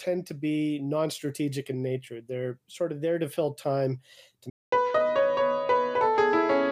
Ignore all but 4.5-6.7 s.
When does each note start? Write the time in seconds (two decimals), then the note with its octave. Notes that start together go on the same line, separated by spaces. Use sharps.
4.72 B4
4.94 D#5
5.16 C#5
5.37 C#5
5.69 B4
5.95 B4
6.01 A4
6.18 G#4
6.33 E4
6.49 C#4